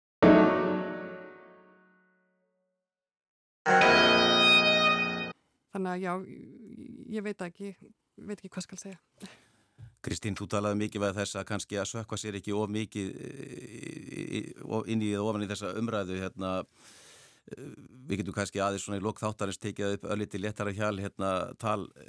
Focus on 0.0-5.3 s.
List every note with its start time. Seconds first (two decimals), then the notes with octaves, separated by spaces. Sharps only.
0.22 F#3 A3 D#4 C#5 D5
3.66 D#3 F#3 C4
3.82 A#1 F2 E4 D#5